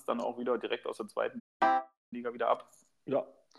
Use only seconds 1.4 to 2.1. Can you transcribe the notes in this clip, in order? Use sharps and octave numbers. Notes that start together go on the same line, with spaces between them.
C4 E4 G4